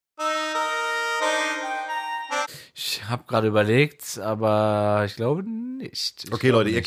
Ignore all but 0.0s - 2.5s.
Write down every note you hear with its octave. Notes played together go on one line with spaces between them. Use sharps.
D#4 E6
A#4 D#5
D4 D#4 C5
G5
A#5
C4 D4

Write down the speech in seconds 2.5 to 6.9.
Ich habe gerade überlegt, aber ich glaube nicht. Ich Okay, glaube Leute, ihr nicht.